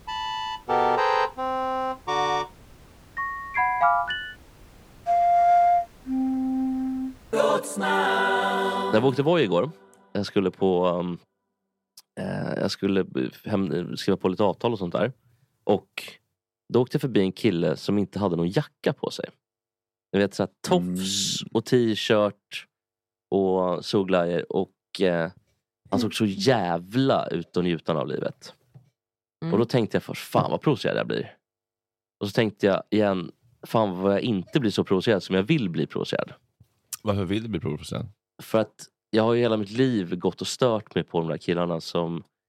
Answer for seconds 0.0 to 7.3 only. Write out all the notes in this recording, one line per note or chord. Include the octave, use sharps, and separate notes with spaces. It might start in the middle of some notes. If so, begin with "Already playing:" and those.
A5 B5
B2 B3 G4 A4 A#4
G#4 A4 B4 C5 G5 A#5
C4
D3 F#4 A#5 C#6 D6
C#6 A#6
F#5 B5 G#6 C7 D7
F5 G#5 B5 D6 F6
F#6 A6 F#7
F5
C4